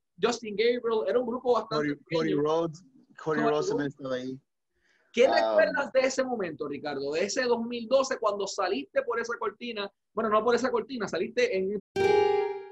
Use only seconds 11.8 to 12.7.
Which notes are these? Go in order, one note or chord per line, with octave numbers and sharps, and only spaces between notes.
G4 G#4 A#4